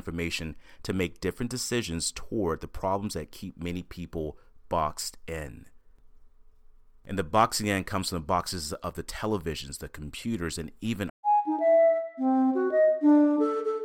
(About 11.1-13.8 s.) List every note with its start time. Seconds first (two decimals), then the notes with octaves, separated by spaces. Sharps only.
11.24 G#5
11.46 D#4
11.60 E5
12.18 C4
12.55 F#4
12.71 D#5
13.02 D4
13.39 A4
13.65 A4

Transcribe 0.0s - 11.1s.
information to make different decisions toward the problems that keep many people boxed in. And the boxing in comes from the boxes of the televisions, the computers, and even